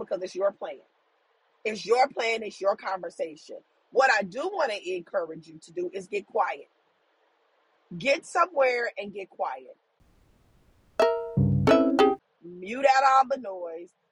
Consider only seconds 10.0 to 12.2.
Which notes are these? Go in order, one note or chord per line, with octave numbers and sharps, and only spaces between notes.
A#4 E5
C2 G2 C#3
C4 C#4 E4 A4 B4 E5
G4 G#4